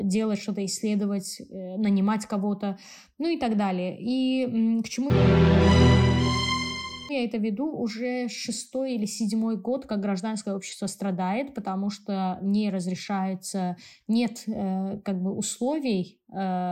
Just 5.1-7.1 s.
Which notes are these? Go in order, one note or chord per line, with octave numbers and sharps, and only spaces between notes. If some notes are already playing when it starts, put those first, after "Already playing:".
Already playing: E2 B2 G3
B5
C6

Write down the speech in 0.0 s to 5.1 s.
делать, что-то исследовать, э, нанимать кого-то, ну и так далее. И к чему